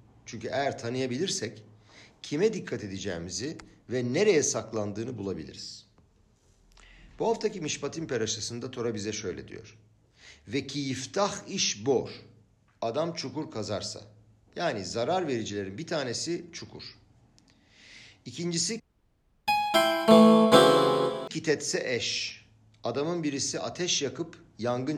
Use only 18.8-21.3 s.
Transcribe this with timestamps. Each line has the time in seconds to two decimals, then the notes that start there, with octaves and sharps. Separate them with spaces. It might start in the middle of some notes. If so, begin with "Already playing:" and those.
19.48 G#5
19.74 E4 G5 C6
20.08 E3 A3
20.52 C#3 E3 C4 E4 F#4 G4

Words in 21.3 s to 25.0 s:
kitetse eş. Adamın birisi ateş yakıp yangın